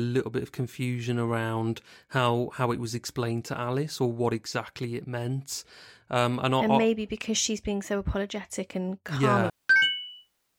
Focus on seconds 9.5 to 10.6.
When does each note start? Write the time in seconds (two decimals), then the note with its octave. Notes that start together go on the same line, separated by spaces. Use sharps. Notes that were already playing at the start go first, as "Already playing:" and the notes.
9.69 G6
9.76 C#7
9.82 F#7